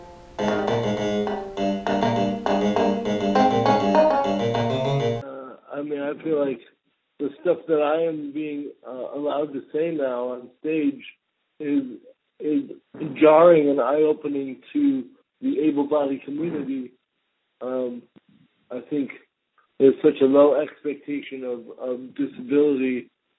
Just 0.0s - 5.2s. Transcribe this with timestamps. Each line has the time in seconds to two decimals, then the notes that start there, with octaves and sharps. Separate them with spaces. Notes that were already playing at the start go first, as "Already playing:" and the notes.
Already playing: F3
0.39 G#2 F3
0.48 D#3
0.58 G3
0.68 A#2 F3
0.84 G#2
0.97 G#2
1.27 G3
1.57 G2
1.87 G2 A#3
2.02 A#2 A#3
2.16 G2
2.46 G2 G#3
2.61 G#2
2.76 G2 A#3
3.05 G#2
3.21 G2
3.35 G#2 C4
3.51 A#2
3.66 G#2 C#4
3.80 G2
3.95 D#4
4.10 C#4
4.24 G2
4.40 A#2
4.54 A#2 A#3
4.70 C3
4.85 C#3
5.00 A#2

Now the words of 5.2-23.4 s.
Uh, I mean, I feel like the stuff that I am being uh, allowed to say now on stage is is jarring and eye opening to the able-bodied community. Um, I think there's such a low expectation of, of disability